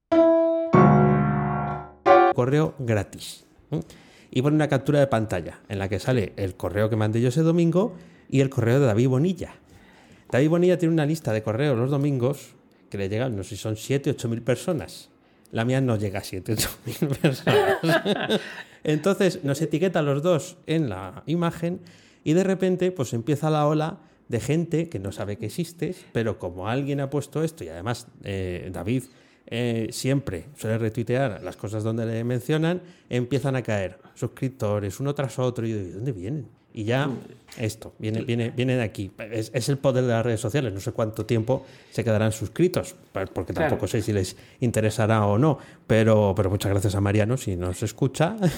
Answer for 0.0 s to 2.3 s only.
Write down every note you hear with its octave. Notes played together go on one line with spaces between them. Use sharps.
E4
G1 D2 G#2 B2 C#6
F4 G4 C#5 F#5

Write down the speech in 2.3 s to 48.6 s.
correo gratis. Y pone una captura de pantalla en la que sale el correo que mandé yo ese domingo y el correo de David Bonilla. David Bonilla tiene una lista de correos los domingos que le llegan, no sé si son 7, 8 mil personas. La mía no llega a 7, 8 mil personas. Entonces nos etiqueta los dos en la imagen y de repente pues empieza la ola de gente que no sabe que existes, pero como alguien ha puesto esto y además eh, David eh, siempre suele retuitear las cosas donde le mencionan, empiezan a caer suscriptores uno tras otro y yo, ¿de dónde vienen? Y ya esto, viene, viene, viene de aquí. Es, el poder de las redes sociales. No sé cuánto tiempo se quedarán suscritos, porque tampoco sé si les interesará o no. Pero, pero muchas gracias a Mariano si nos escucha.